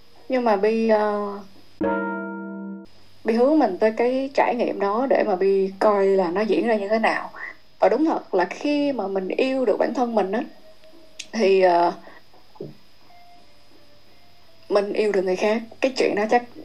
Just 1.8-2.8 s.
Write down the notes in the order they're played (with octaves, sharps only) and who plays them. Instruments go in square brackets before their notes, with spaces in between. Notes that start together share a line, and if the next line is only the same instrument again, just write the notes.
[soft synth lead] G3 [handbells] D#4 C#5 [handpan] E4 A#4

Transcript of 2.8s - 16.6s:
Bi hướng mình tới cái trải nghiệm đó để mà Bi coi là nó diễn ra như thế nào. Và đúng thật là khi mà mình yêu được bản thân mình á thì uh, mình yêu được người khác cái chuyện đó chắc